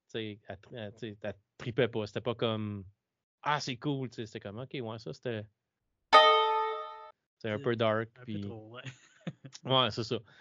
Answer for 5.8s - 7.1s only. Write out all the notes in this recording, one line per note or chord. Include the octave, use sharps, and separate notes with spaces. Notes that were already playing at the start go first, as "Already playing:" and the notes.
A4 D#5